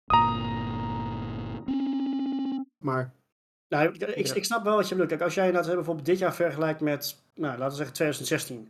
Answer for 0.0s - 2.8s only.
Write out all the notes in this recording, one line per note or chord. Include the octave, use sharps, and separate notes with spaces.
G1 A#2 A#5 D#6
C4 C#4